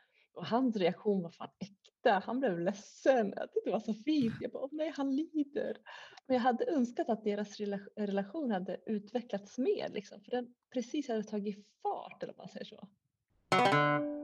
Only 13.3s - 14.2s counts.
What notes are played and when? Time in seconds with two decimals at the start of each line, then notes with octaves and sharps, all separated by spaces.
13.52 F#3
13.59 B3
13.65 G3
13.72 D3